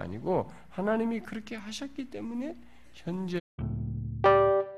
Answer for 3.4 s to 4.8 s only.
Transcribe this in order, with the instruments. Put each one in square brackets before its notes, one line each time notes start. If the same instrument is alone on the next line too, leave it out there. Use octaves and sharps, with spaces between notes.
[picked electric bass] C#2 A2
[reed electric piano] G4 D5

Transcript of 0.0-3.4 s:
아니고 하나님이 그렇게 하셨기 때문에 현재